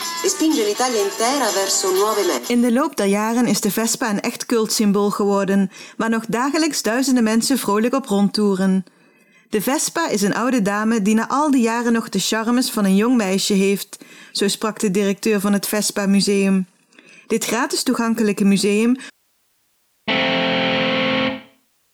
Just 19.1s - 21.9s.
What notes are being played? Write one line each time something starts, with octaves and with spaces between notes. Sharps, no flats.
A3 C4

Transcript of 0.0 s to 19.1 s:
e spinge l'Italia intera verso nuove mete. In de loop der jaren is de Vespa een echt cultsymbool geworden, waar nog dagelijks duizenden mensen vrolijk op rondtoeren. De Vespa is een oude dame die na al die jaren nog de charmes van een jong meisje heeft, zo sprak de directeur van het Vespa Museum. Dit gratis toegankelijke museum